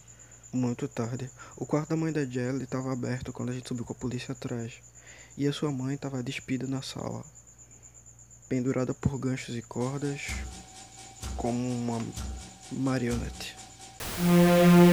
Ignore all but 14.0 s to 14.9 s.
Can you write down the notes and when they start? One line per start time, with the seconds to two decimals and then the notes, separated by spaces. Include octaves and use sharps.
14.16 F3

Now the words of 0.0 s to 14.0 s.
Muito tarde. O quarto da mãe da Jelly estava aberto quando a gente subiu com a polícia atrás. E a sua mãe estava despida na sala. Pendurada por ganchos e cordas. Como uma marionete.